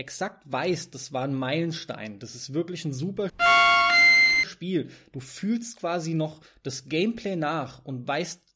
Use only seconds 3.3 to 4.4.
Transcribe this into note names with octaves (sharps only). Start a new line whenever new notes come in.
F5 C#6
C7